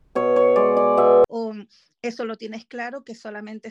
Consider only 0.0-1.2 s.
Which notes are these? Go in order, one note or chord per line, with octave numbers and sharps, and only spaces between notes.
B2 C#5
C#5
G#3 D5
D5
B2 E5